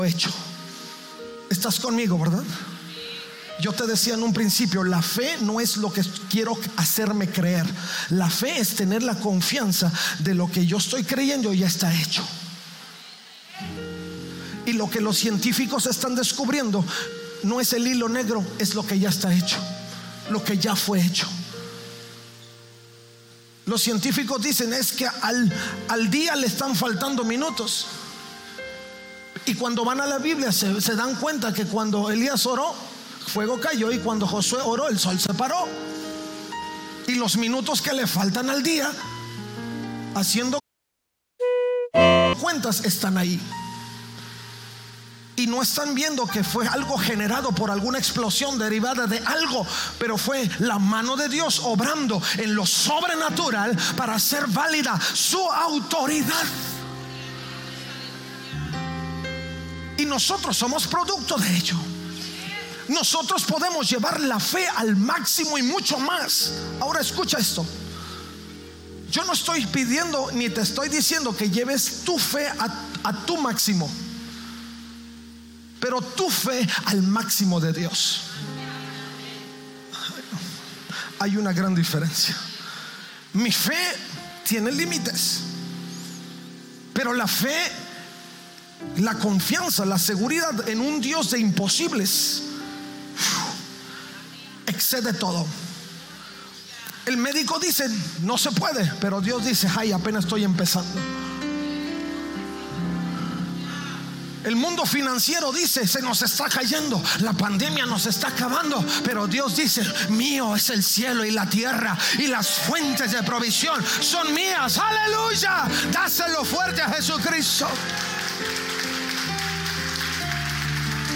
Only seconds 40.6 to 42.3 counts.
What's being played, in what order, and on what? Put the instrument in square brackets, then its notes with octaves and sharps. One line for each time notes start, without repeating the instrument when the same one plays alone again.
[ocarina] B4
[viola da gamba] F2 C5 D5 [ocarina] E5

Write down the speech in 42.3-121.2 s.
cuentas, están ahí. Y no están viendo que fue algo generado por alguna explosión derivada de algo, pero fue la mano de Dios obrando en lo sobrenatural para hacer válida su autoridad. Y nosotros somos producto de ello. Nosotros podemos llevar la fe al máximo y mucho más. Ahora escucha esto. Yo no estoy pidiendo ni te estoy diciendo que lleves tu fe a, tu máximo, pero tu fe al máximo de Dios. Hay una gran diferencia. Mi fe tiene límites, pero la fe, la confianza, la seguridad en un Dios de imposibles excede todo. El médico dice, no se puede, pero Dios dice, ay, apenas estoy empezando. El mundo financiero dice, se nos está cayendo, la pandemia nos está acabando, pero Dios dice, mío es el cielo y la tierra y las fuentes de provisión son mías. Aleluya, dáselo fuerte a Jesucristo.